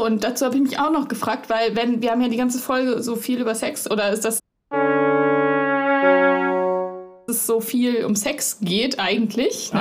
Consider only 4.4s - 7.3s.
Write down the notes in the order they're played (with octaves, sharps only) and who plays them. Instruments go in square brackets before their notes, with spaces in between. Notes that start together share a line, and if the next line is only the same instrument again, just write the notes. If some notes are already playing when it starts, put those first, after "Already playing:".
[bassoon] D3 [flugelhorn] C#4
[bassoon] F#3